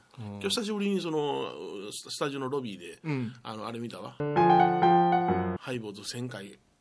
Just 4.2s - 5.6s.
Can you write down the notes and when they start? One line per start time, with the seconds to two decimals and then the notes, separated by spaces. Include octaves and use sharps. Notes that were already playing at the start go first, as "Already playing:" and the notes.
Already playing: D3
4.36 F3 G#5
4.50 G5
4.60 F#5
4.82 F3 G5
5.12 F#5
5.28 F#2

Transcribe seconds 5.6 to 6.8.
ハイボーズ1000回